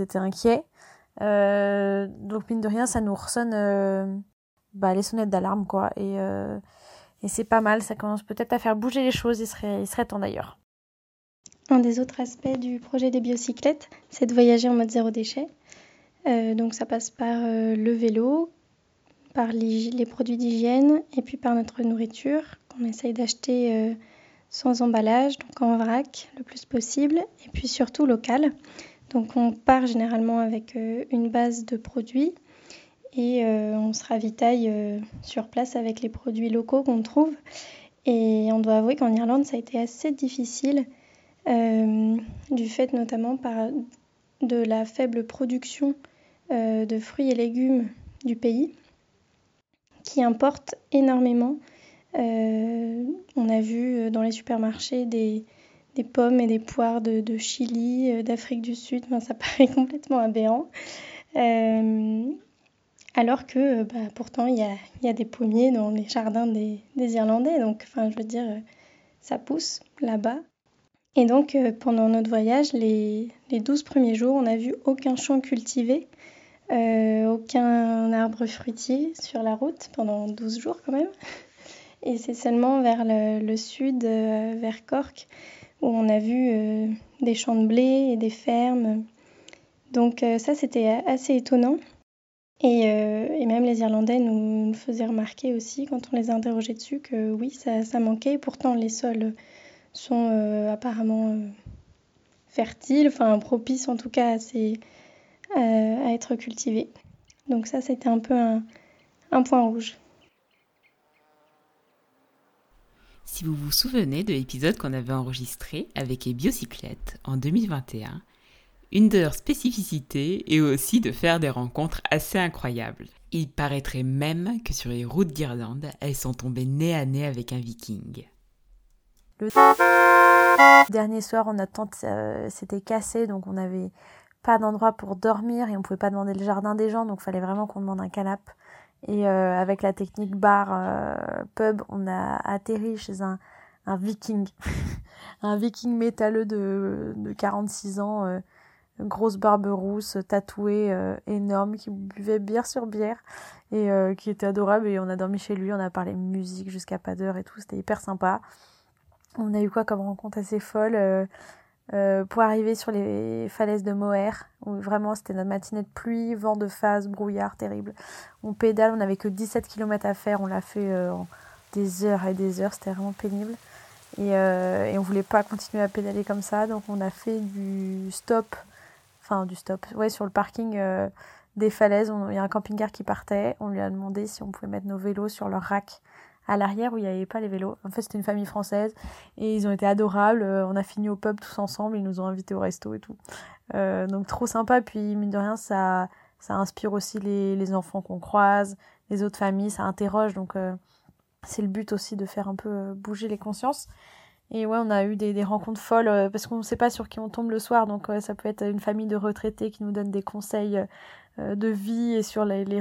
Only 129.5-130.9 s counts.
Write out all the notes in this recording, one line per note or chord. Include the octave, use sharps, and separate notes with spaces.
C#4 F#4 A4
F4 A#4 C5
C#4 F5 B5